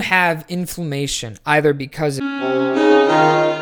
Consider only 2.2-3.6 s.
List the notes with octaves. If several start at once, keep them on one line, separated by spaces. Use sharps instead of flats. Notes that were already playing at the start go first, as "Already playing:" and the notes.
Already playing: C#4
C3
C#3 D#4
D#3 F4